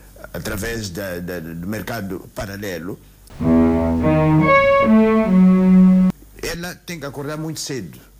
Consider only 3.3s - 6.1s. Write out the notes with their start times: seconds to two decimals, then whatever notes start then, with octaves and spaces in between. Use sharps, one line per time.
3.42 E2
4.01 D#3
4.44 C#5
4.88 A3
5.32 F#3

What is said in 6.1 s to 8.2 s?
Ela tem que acordar muito cedo